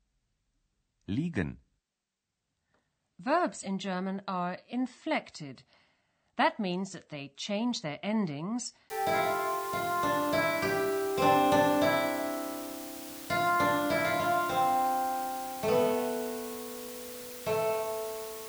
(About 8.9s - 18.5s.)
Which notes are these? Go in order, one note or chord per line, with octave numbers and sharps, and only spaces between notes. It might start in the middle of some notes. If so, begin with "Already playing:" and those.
Already playing: G4 A4
E4
F4
F4
D4
E4
G4
C4 D4
D4
E4
F4
D4
E4
F4
F4
C4
A3
B3
A3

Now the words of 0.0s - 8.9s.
Liegen. Verbs in German are inflected. That means that they change their endings